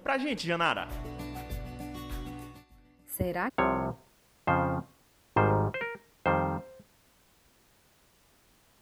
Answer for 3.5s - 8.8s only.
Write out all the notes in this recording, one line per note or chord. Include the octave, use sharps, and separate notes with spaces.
C2 C3 F3 C#5
F2 C#3 F3 C5
G#1 G#2 D#3 G3 C5
C5
A#4
F2 D#3 G3 C5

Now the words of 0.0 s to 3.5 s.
pra gente, Janara! Será